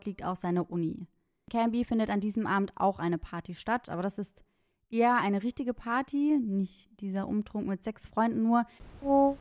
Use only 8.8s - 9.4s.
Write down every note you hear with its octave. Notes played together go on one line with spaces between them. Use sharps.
C#4